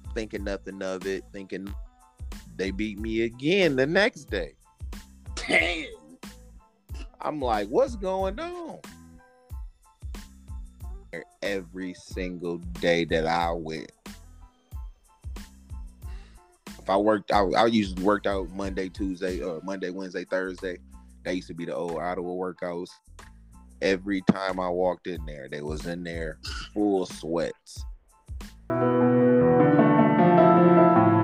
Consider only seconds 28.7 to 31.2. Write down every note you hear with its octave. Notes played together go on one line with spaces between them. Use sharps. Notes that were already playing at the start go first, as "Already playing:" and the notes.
Already playing: B2 E4
B3
B2
B3
E2
D3
A3
A3
F3
E4
F3
E4
A2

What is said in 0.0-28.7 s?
thinking nothing of it, thinking they beat me again the next day. Damn. I'm like, what's going on? Every single day that I went. If I worked out, I usually worked out Monday, Tuesday, or Monday, Wednesday, Thursday. That used to be the old Ottawa workouts. Every time I walked in there, they was in there full sweats.